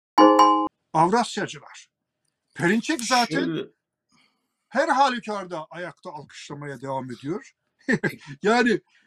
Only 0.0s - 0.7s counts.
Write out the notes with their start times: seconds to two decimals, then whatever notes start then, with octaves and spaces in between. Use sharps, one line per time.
0.18 D#4 G#4 C5 G#5 C6
0.39 G#5 C6